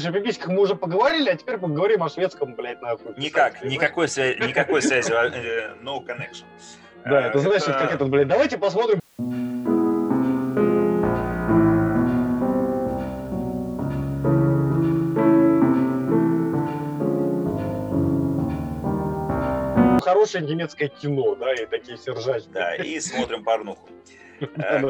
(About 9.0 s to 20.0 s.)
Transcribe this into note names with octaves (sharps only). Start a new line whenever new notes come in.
B2
G#3 B3 E4
C3
F3 G#3
A#1
A2 E3
B2
G3 C4
C2
B2 F#3
C#2
C#3 E3 A3 C#4
E3
A3 C#4 E4
C3
E3 A3
D3
F3 G#3 C#4
G#1
F#2 C#3 E3
D#2
D#3 G3
C2
A#2 F#3 B3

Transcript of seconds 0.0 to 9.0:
о пиписьках, мы уже поговорили, а теперь поговорим о шведском, блядь, нахуй. никак, никакой связи, никакой связи, э, no connection. Да, это Э, значит, как этот, блядь, давайте посмотрим